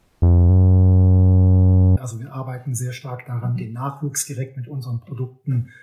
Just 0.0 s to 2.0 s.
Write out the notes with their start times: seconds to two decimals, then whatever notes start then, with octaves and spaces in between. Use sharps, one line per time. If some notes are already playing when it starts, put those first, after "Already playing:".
0.22 F2
0.50 F#2